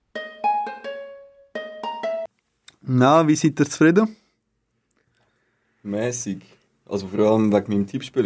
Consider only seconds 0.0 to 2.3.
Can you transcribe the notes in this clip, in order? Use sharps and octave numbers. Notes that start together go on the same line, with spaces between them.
D#5
G#5
C5
C#5
D#5
A#5
E5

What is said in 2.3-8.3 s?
Na, wie seid ihr zufrieden? Mäßig. Also vor allem wegen meinem Tippspiel.